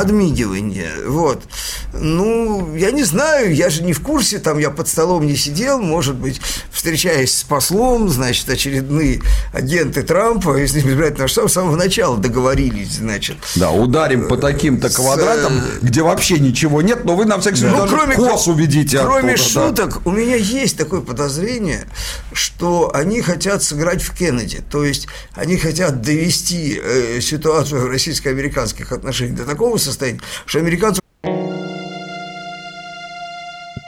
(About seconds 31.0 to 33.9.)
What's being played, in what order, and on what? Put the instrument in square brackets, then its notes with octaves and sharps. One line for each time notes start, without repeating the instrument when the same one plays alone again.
[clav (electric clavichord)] D#3 E3 F#3 [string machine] F5